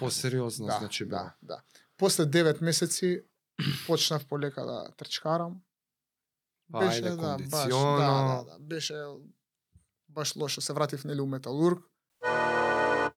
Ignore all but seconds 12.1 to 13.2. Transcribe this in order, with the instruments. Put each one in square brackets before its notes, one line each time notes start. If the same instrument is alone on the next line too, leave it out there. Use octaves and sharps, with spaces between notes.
[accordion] D#2 A#2 D3 D4 B4 D#5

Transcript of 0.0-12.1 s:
посериозно, Да, значи да, да. После 9 месеци почнав полека да трчкарам. Па, ајде, да, баш, да, да, да, беше баш лошо. Се вратив нели у Металург,